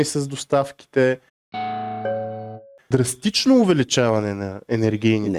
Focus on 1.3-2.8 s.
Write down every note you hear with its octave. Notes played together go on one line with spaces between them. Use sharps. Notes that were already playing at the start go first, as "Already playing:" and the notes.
A2 A3 F#5
C#5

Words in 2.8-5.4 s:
драстично увеличаване на енергийните